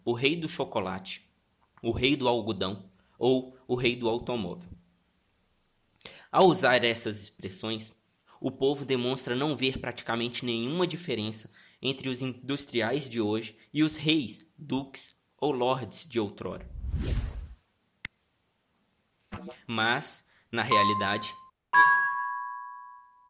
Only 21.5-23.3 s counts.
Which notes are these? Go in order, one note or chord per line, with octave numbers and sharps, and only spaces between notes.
B5 C#6 G#6